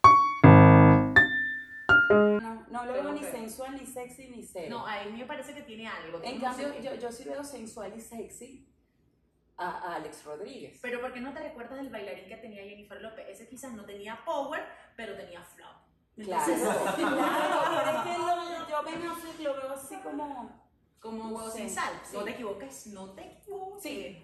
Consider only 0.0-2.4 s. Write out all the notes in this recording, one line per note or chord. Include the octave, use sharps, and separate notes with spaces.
C#6
G#1
A6
F6
G#3